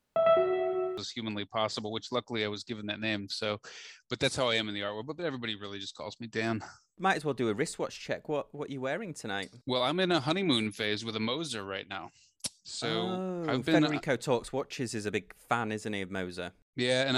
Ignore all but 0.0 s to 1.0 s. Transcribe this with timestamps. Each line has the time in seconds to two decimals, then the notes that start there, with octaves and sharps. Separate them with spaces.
0.16 E5
0.26 E5
0.37 F#4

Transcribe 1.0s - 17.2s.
as humanly possible, which luckily I was given that name. So, but that's how I am in the art world. But everybody really just calls me Dan. Might as well do a wristwatch check. What what you wearing tonight? Well, I'm in a honeymoon phase with a Moser right now. So oh, I've been uh, Federico Talks Watches is a big fan, isn't he, of Moser? Yeah, and